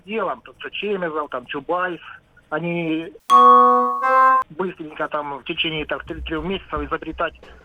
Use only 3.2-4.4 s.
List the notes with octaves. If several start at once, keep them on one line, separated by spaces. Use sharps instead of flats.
B3 C#6
C4 C5